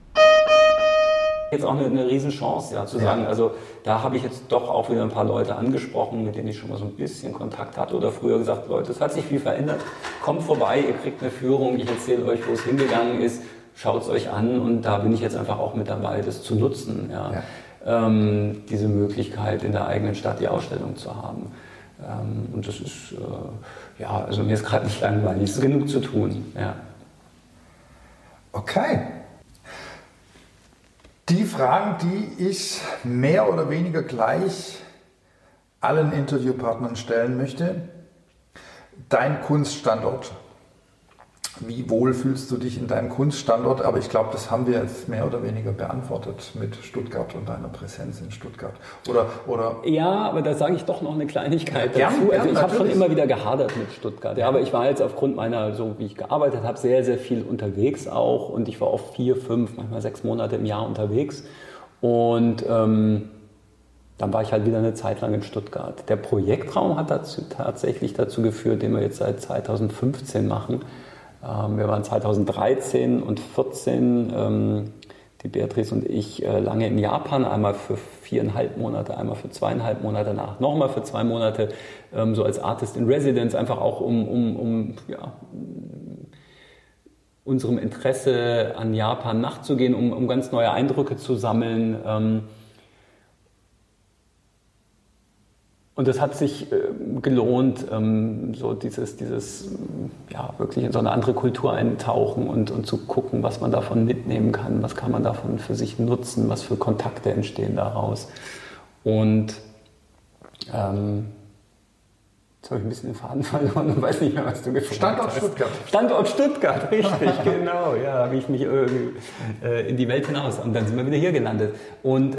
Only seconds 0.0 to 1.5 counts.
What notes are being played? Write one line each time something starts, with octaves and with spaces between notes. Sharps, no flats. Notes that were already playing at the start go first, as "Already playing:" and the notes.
D#5
D#5
D#5